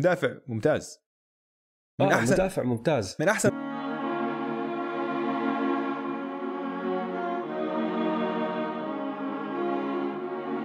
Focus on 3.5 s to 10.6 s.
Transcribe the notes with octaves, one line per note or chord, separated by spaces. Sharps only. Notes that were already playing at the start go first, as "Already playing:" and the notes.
Already playing: D#3 A#3 C#4
D#4
F4
D#3 A#3 C#4
F#3 A#3 C#4
F#4
F4
D#3 F#3 A#3 D#4
D#3 G#3 C#4
F4
D#3 A#3 C#4 F#4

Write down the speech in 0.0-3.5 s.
مدافع ممتاز. من آه احسن مدافع ممتاز من أحسن